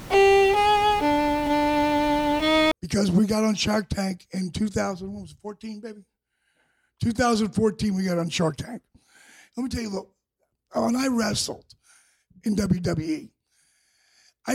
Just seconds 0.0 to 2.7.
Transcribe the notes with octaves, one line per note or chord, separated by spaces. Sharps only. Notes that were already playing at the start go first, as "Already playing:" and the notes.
G4
G#4
D4
D4
D#4